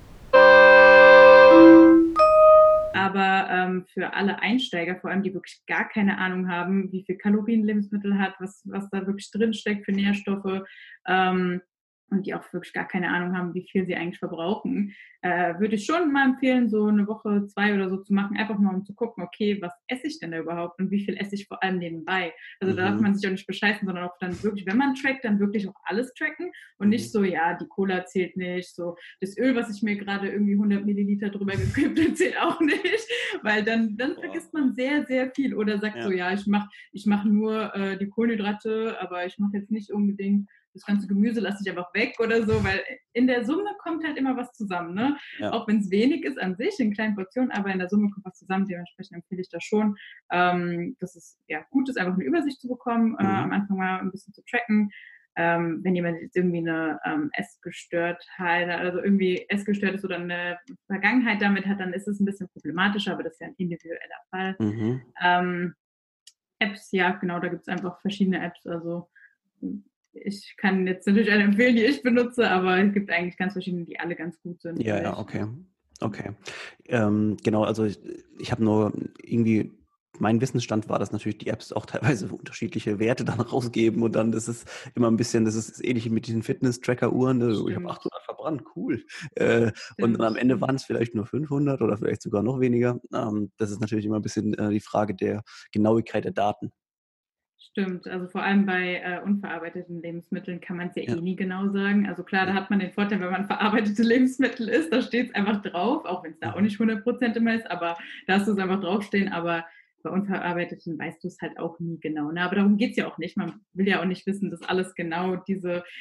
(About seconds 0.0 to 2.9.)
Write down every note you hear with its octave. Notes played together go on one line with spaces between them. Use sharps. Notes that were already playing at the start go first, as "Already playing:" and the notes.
G3 D4 C5
E4
D#5 D#6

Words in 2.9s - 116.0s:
Aber ähm, für alle Einsteiger, vor allem die wirklich gar keine Ahnung haben, wie viel Kalorien Lebensmittel hat, was, was da wirklich drin steckt für Nährstoffe, ähm, und die auch wirklich gar keine Ahnung haben, wie viel sie eigentlich verbrauchen, äh, würde ich schon mal empfehlen, so eine Woche, zwei oder so zu machen, einfach mal um zu gucken, okay, was esse ich denn da überhaupt und wie viel esse ich vor allem nebenbei. Also mhm. da darf man sich auch nicht bescheißen, sondern auch dann wirklich, wenn man trackt, dann wirklich auch alles tracken und nicht mhm. so, ja, die Cola zählt nicht, so das Öl, was ich mir gerade irgendwie 100 Milliliter drüber gekippt habe, zählt auch nicht, weil dann, dann vergisst man sehr, sehr viel oder sagt ja. so, ja, ich mache ich mach nur äh, die Kohlenhydrate, aber ich mache jetzt nicht unbedingt das ganze Gemüse lasse ich einfach weg oder so, weil in der Summe kommt halt immer was zusammen. Ne? Ja. Auch wenn es wenig ist an sich, in kleinen Portionen, aber in der Summe kommt was zusammen. Dementsprechend empfehle ich das schon, ähm, dass es ja gut ist, einfach eine Übersicht zu bekommen, äh, mhm. äh, am Anfang mal ein bisschen zu tracken. Ähm, wenn jemand jetzt irgendwie eine ähm, Essgestörtheit, also irgendwie essgestört ist oder eine Vergangenheit damit hat, dann ist es ein bisschen problematischer, aber das ist ja ein individueller Fall. Mhm. Ähm, Apps, ja, genau, da gibt es einfach verschiedene Apps. Also ich kann jetzt natürlich eine empfehlen, die ich benutze, aber es gibt eigentlich ganz verschiedene, die alle ganz gut sind. Ja, ja, okay. Okay. Ähm, genau, also ich, ich habe nur irgendwie, mein Wissensstand war, dass natürlich die Apps auch teilweise unterschiedliche Werte dann rausgeben und dann ist es immer ein bisschen, das ist das ähnliche mit diesen Fitness-Tracker-Uhren, ne? ich habe 800 verbrannt, cool. Äh, und dann am Ende waren es vielleicht nur 500 oder vielleicht sogar noch weniger. Ähm, das ist natürlich immer ein bisschen äh, die Frage der Genauigkeit der Daten. Stimmt, also vor allem bei äh, unverarbeiteten Lebensmitteln kann man es ja, ja, eh nie genau sagen. Also klar, da hat man den Vorteil, wenn man verarbeitete Lebensmittel isst, da steht es einfach drauf, auch wenn es da auch nicht 100% immer ist, aber da hast du es einfach draufstehen. Aber bei unverarbeiteten weißt du es halt auch nie genau. Ne? Aber darum geht es ja auch nicht. Man will ja auch nicht wissen, dass alles genau diese